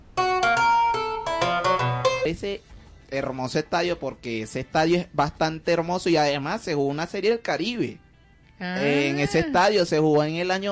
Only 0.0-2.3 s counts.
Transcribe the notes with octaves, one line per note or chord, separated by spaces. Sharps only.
F#4
A#3
A#4
A4
E4
F3
F#3
B2
C5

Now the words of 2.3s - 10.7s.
ese hermoso estadio porque ese estadio es bastante hermoso y además se jugó una serie del Caribe. Ah. En ese estadio se jugó en el año